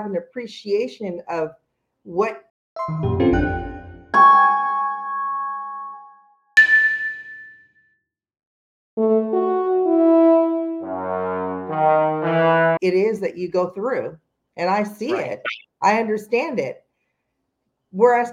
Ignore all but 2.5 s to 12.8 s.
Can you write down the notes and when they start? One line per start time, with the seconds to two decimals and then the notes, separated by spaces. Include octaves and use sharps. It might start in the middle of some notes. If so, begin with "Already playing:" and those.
2.76 E5 C6
2.88 D#3
3.03 F#2 A#2 G4
3.20 C4 C#4 F4 G4 A4 C5
3.32 G#1 F2 D4 G5 F#6
4.14 G#5 C#6
6.57 A6
8.97 A3
9.33 F#4
9.87 E4
10.81 F#2
11.69 D#3
12.23 E3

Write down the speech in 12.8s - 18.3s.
it is that you go through. And I see right. it. I understand it. Whereas